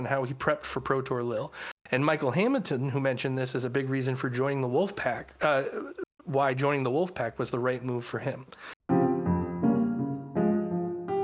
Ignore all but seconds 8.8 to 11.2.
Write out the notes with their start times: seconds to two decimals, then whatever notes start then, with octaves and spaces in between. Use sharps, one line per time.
8.89 C#3 F3 C4 G4
9.26 F2
9.62 C#3 G3 A#3 C#4
9.99 C#3
10.35 F3 G#3
10.71 F3
11.08 G4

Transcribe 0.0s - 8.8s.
how he prepped for Pro Tour Lille, and Michael Hamilton, who mentioned this as a big reason for joining the Wolfpack, uh, why joining the Wolfpack was the right move for him.